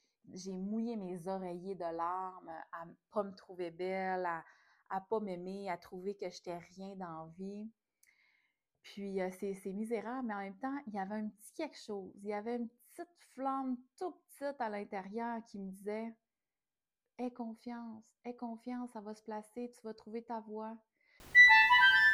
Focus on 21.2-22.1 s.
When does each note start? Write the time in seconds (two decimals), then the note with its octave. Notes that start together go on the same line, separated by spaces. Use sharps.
21.35 B6
21.49 A5
21.69 B5
21.81 G6
21.94 A6